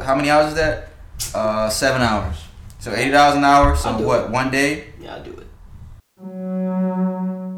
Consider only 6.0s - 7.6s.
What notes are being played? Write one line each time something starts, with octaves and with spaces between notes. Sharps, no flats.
F#3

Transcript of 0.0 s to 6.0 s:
How many hours is that? Uh, seven hours. So eighty dollars an hour. So what? it. One day, Yeah, I'll do it.